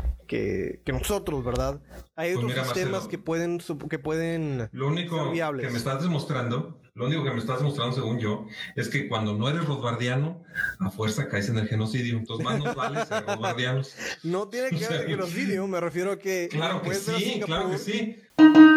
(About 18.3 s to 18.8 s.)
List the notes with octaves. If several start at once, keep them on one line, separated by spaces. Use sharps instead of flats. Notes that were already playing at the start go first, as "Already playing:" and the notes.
D#4
D#4